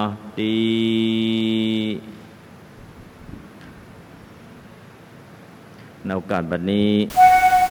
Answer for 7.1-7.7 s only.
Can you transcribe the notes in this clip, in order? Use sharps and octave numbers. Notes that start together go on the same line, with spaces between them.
F#5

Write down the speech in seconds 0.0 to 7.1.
ตีในโอกาสบัดนี้